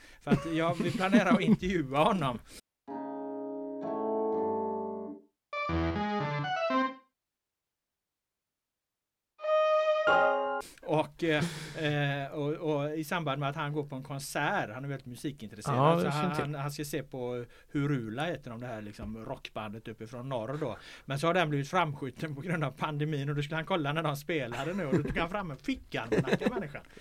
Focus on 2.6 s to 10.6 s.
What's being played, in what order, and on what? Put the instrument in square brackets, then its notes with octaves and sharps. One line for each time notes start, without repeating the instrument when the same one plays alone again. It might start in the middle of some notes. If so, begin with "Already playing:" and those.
[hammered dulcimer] C#3 D#4
A2 A3 F#4 C#5
G2 D4
[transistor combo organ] D5
E2
G#3
D3
F#5
E5
C4
[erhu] D#5
[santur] C4 G#4 C#5 [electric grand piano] F6